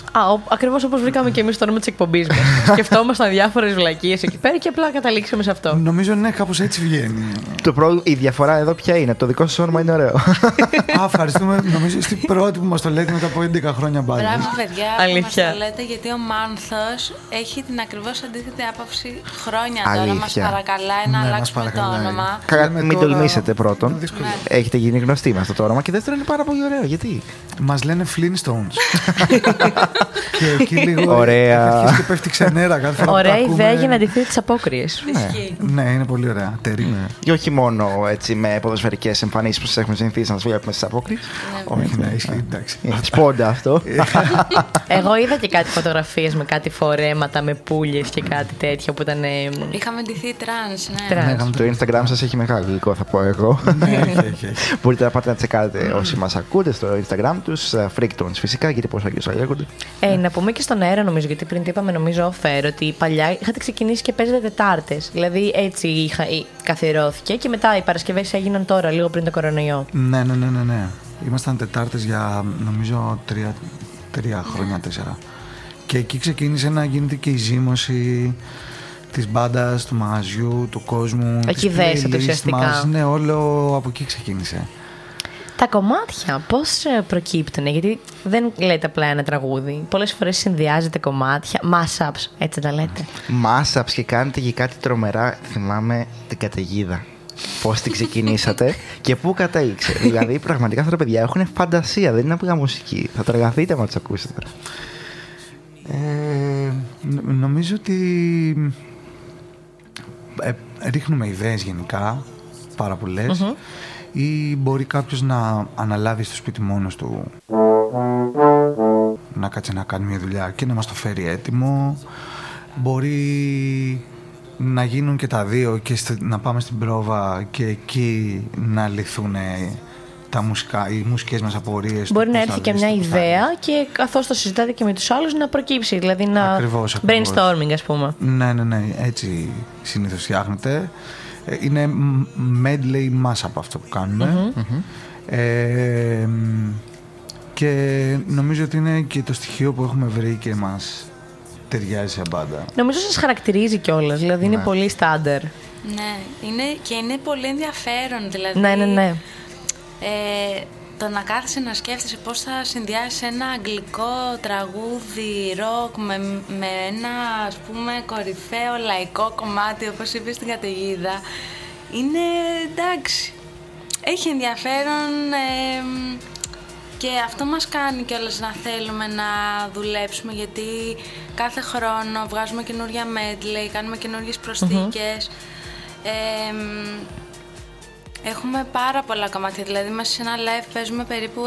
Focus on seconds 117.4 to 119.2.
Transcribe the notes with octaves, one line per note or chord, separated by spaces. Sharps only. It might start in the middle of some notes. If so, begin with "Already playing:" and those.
A2
B2
D3
A2